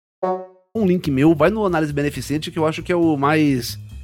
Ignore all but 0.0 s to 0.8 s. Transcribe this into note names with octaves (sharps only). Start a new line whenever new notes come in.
F#3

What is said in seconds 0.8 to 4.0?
um link meu, vai no análise beneficente, que eu acho que é o mais